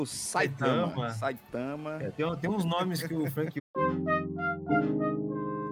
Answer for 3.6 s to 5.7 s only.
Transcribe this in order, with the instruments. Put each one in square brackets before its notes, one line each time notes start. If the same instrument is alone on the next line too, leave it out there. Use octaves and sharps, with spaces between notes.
[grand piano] F2 D#3 G3 [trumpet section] C5
[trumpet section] D#5
F5
[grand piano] C3 D#3 G#3 D4 [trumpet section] F5
[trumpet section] D#5
C5